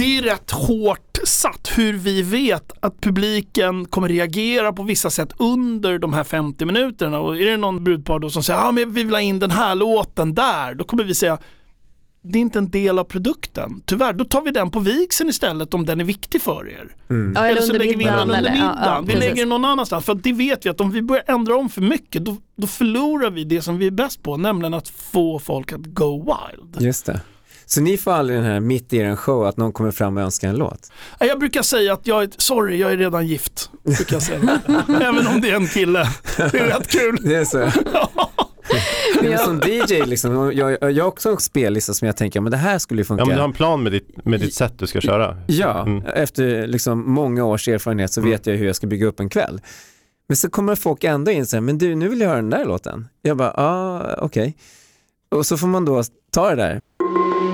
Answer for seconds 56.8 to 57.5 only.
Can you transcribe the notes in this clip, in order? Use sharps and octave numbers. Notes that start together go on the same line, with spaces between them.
F#3 F#4
F#4
F#4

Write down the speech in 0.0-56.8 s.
Det är rätt hårt satt hur vi vet att publiken kommer reagera på vissa sätt under de här 50 minuterna. Och är det någon brudpar då som säger att ah, men vi vill ha in den här låten där, då kommer vi säga det är inte en del av produkten. Tyvärr, då tar vi den på vigseln istället om den är viktig för er. Mm. ja, eller så lägger vi in den under middagen. ja, ja, vi lägger den någon annanstans. För det vet vi att om vi börjar ändra om för mycket då, då förlorar vi det som vi är bäst på. Nämligen att få folk att go wild. Just det. Så ni får aldrig den här mitt i en show att någon kommer fram och önskar en låt? Jag brukar säga att jag är, sorry, jag är redan gift. Brukar jag säga. Även om det är en kille. Det är rätt kul. Det är så. Men som DJ liksom, jag, jag har också en spellista som jag tänker, men det här skulle ju funka. Ja, men du har en plan med ditt, med ditt sätt du ska köra. Ja, Mm. efter liksom många års erfarenhet så vet jag hur jag ska bygga upp en kväll. Men så kommer folk ändå in och säger, men du, nu vill jag höra den där låten. Jag bara, ja, ah, okej. Och så får man då ta det där.